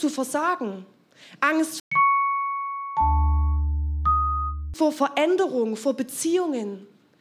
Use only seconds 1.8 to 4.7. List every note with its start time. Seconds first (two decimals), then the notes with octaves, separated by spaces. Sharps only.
1.91 C#6 C#7
2.97 D2 A5
4.05 D#6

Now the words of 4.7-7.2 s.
vor Veränderung, vor Beziehungen.